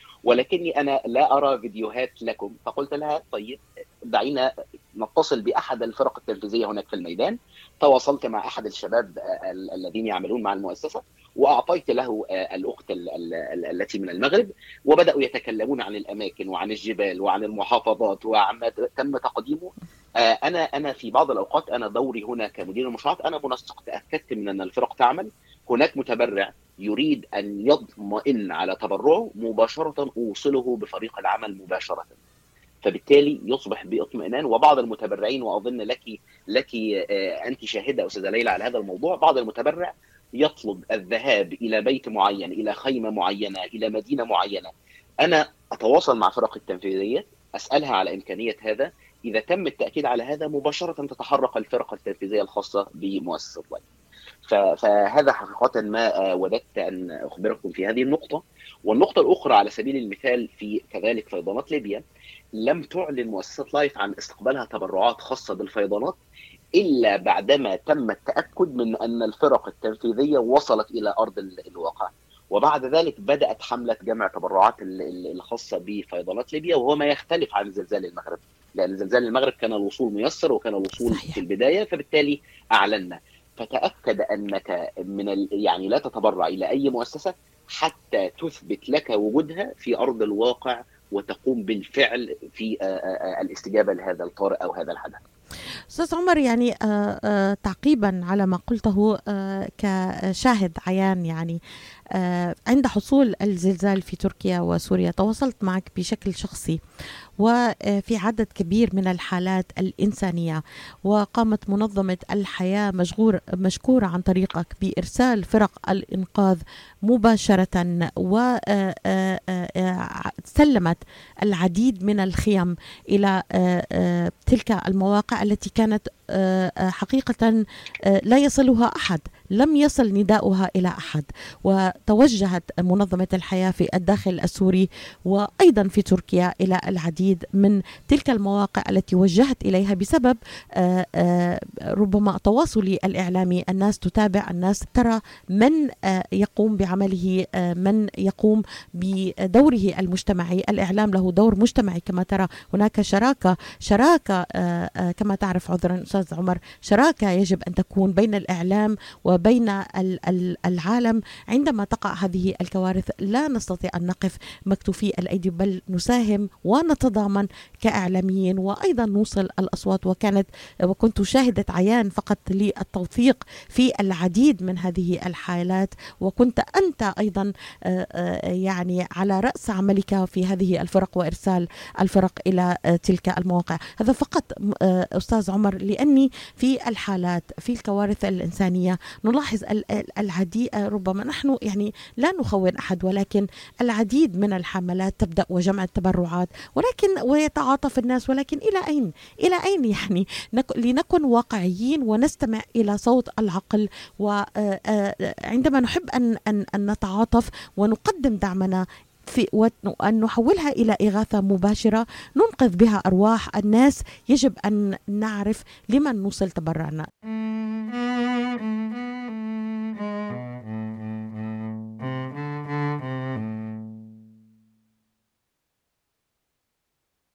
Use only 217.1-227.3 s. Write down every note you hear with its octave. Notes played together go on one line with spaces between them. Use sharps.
A3
B3
A3
B3
A3
G#3
B2
A2
A2
A2
C3
D3
D3
C3
A2